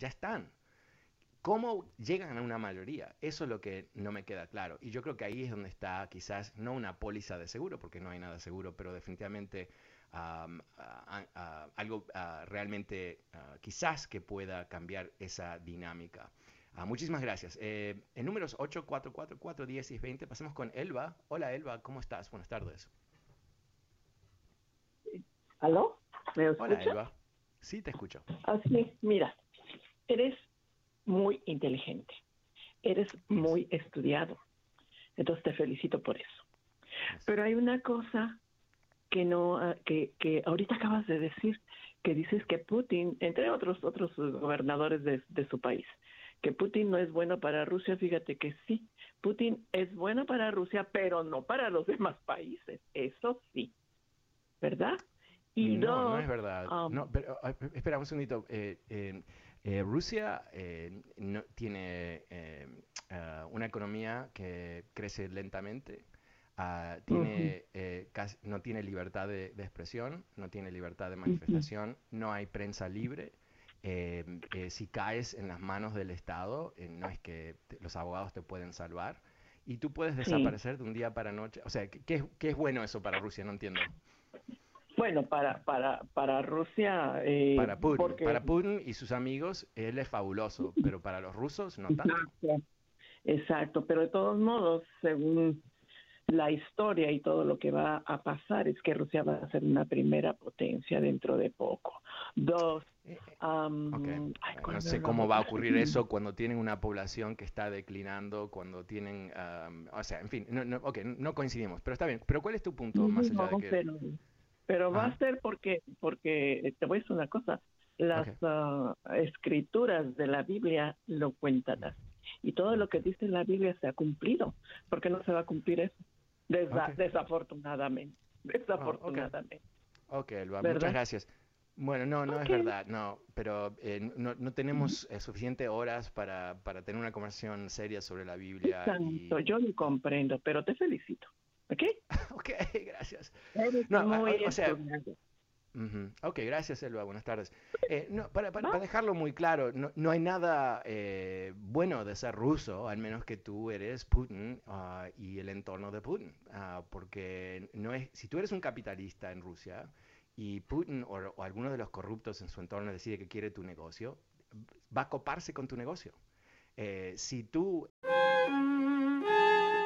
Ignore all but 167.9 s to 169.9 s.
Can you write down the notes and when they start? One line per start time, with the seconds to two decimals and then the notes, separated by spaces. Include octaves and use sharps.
168.06 C5 G#5
168.51 C#4
169.24 G#4 A5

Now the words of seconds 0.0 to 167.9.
ya están. ¿Cómo llegan a una mayoría? Eso es lo que no me queda claro. Y yo creo que ahí es donde está quizás no una póliza de seguro, porque no hay nada seguro, pero definitivamente algo realmente quizás que pueda cambiar esa dinámica. Ah, muchísimas gracias. Eh, en números 8, 4, 4, 4, 10 y 20 pasemos con Elba. Hola Elba, ¿cómo estás? Buenas tardes. ¿Aló? ¿Me Hola Elba. Sí, te escucho. Así, mira, eres muy inteligente, eres muy estudiado. Entonces te felicito por eso. Pero hay una cosa que no ah, que, que ahorita acabas de decir que dices que Putin entre otros otros gobernadores de, de, su país que Putin no es bueno para Rusia. Fíjate que sí Putin es bueno para Rusia pero no para los demás países. Eso sí. Verdad y no no es verdad um, no pero ah, espera un segundito eh, eh, eh, Rusia eh, no, tiene eh, una economía que crece lentamente, ah, tiene, no tiene libertad de, expresión, no tiene libertad de manifestación, no hay prensa libre. si caes en las manos del Estado, no es que los abogados te pueden salvar y tú puedes desaparecer de un día para noche. O sea, ¿qué, ¿qué, es bueno eso para Rusia? No entiendo. Bueno, para, para, para Rusia... Eh, para, Putin, para Putin y sus amigos, él es fabuloso, pero para los rusos no tanto. Exacto, exacto, pero de todos modos, según la historia y todo lo que va a pasar, es que Rusia va a ser una primera potencia dentro de poco. Dos, eh, no sé cómo va a ocurrir eso cuando tienen una población que está declinando, cuando tienen, o sea, en fin, no, no, no coincidimos, pero está bien. Pero ¿cuál es tu punto más allá de que... Pero va a ser porque, porque te voy a decir una cosa, las ah, escrituras de la Biblia lo cuentan así. Y todo lo que dice la Biblia se ha cumplido. ¿Por qué no se va a cumplir eso? Desafortunadamente. Desafortunadamente. ok, muchas gracias. Bueno, no, no es verdad, no, pero eh, no, no, tenemos eh, suficiente horas para, para tener una conversación seria sobre la Biblia. Yo lo comprendo, pero te felicito. ¿Ok? ok, gracias. No, o, sea, Ok, gracias, Elba. Buenas tardes. Eh, no, para, para, dejarlo muy claro, no, no hay nada eh, bueno de ser ruso, al menos que tú eres Putin uh, y el entorno de Putin. Uh, porque no es, si tú eres un capitalista en Rusia y Putin o, o, alguno de los corruptos en su entorno decide que quiere tu negocio, va a coparse con tu negocio. eh, si tú